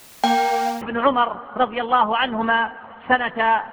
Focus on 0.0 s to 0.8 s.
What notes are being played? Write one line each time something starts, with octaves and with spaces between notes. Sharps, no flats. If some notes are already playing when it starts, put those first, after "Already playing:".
A#3 G5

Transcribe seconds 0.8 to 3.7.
بن عمر رضي الله عنهما سنة